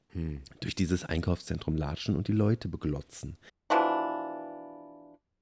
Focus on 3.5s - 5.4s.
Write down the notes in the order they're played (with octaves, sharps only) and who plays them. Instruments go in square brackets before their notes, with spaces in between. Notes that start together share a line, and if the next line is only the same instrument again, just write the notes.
[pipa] B2 E3 F3 D4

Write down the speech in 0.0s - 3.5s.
durch dieses Einkaufszentrum latschen und die Leute beglotzen.